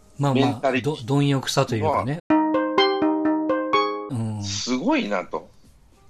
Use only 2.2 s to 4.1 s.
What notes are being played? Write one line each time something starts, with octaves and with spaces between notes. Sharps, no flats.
D#4
C5
G4 C6
D#4
D#4
C5
G#4 C#6